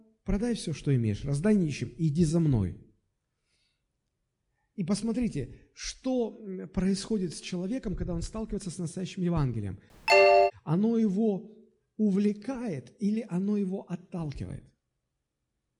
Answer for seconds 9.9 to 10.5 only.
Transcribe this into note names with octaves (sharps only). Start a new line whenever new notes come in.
G4 D5 F5 A5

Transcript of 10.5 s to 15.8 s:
Оно его увлекает или оно его отталкивает?